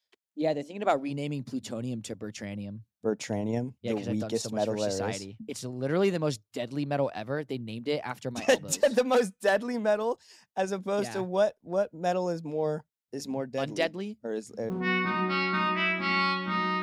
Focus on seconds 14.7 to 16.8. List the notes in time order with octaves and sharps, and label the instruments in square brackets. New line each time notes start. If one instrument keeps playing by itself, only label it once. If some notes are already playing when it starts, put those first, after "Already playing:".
Already playing: [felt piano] F#3 B3
[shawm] F#4
[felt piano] F#3 [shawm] D#4
[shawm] C#4
[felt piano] F#3 [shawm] D#4
[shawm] E4
[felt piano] F#3 [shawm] C#4
[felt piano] F#3 [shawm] D#4